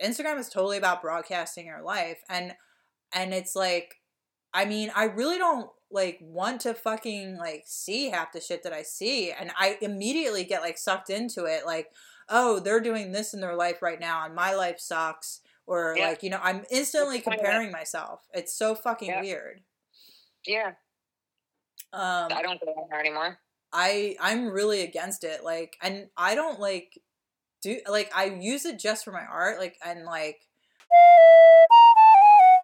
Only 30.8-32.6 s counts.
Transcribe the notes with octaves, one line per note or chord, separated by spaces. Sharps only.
F5
E5
A#5
A5
G5
G#5
F#5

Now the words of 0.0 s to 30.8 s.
Instagram is totally about broadcasting your life and and it's like i mean i really don't like want to fucking like see half the shit that i see and i immediately get like sucked into it like oh they're doing this in their life right now and my life sucks or Yeah. like you know i'm instantly That's kind of it. comparing myself it's so fucking Yeah. weird Yeah, um I don't go on there anymore. I I'm really against it. Like, and I don't like do like I use it just for my art. Like, and like